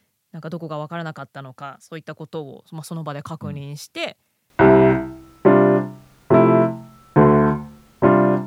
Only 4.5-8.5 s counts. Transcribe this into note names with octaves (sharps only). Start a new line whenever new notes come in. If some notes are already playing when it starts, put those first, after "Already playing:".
C2 C3 G3
C3 G3 D4 F4
C3 F3 A3 E4
D2 D3 A3
C3 G3 D4 F4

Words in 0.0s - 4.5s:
なんかどこが分からなかったのかそういったことを、まあ、その場で確認して、